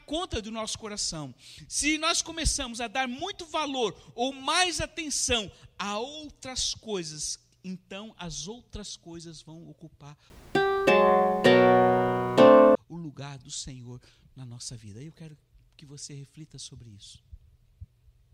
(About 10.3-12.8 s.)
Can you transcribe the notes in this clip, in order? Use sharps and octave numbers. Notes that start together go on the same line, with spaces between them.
G4
F#3 G#3 A5
B2 F#3 A#4 A5
A3 C4 D4